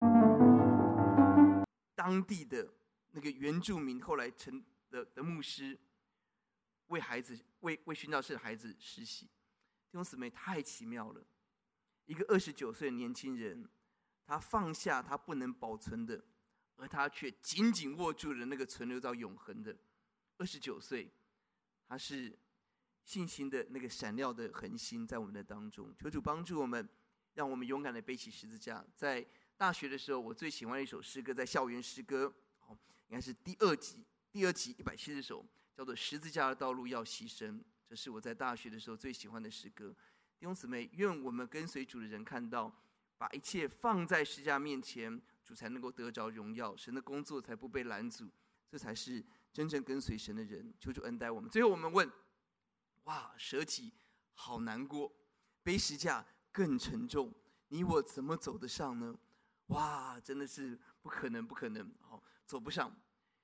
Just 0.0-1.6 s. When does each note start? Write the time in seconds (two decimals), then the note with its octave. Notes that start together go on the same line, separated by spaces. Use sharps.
0.01 G2 A#3
0.14 A#3
0.21 D3 A3
0.40 A1 B3
0.58 G2
0.79 A1
0.98 G2
1.17 G2 C#4
1.36 G2 D4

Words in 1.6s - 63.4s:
当地的那个原住民，后来成的的牧师，为孩子为为殉道士的孩子施洗。弟兄姊妹太奇妙了，一个二十九岁的年轻人，他放下他不能保存的。而他却紧紧握住了那个存留到永恒的二十九岁，他是信心的那个闪亮的恒星在我们的当中。求主帮助我们，让我们勇敢的背起十字架。在大学的时候，我最喜欢的一首诗歌，在校园诗歌，哦，应该是第二集第二集一百七十首，叫做《十字架的道路要牺牲》。这是我在大学的时候最喜欢的诗歌。弟兄姊妹，愿我们跟随主的人看到，把一切放在十字架面前。主才能够得着荣耀，神的工作才不被拦阻，这才是真正跟随神的人。求主恩待我们。最后我们问：哇，舍己好难过，背十字架更沉重，你我怎么走得上呢？哇，真的是不可能，不可能，哦，走不上。